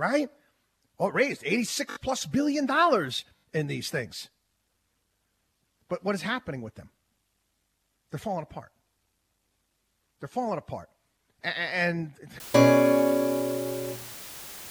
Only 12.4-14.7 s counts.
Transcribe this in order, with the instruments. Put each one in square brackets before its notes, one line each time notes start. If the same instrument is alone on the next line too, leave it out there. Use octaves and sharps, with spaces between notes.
[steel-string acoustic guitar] B2 C#4 G#4 D5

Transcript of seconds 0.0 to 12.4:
right? Oh, it raised 86 plus billion dollars in these things. But what is happening with them? They're falling apart. They're falling apart and